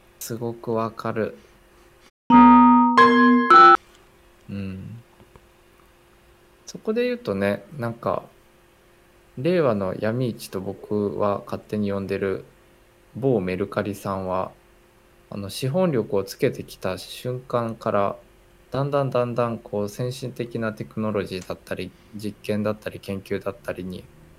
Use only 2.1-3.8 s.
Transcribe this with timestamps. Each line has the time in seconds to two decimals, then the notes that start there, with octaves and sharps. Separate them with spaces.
2.30 B3 A#5 D#6
2.98 A#4 C6 G#6
3.50 F4 G5 E6 F#6